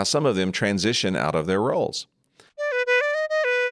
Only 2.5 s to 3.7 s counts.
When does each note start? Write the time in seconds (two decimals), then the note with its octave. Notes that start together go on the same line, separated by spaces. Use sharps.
2.58 D5
2.72 B4
2.86 B4
3.01 D5
3.15 D#5
3.30 D#5
3.44 B4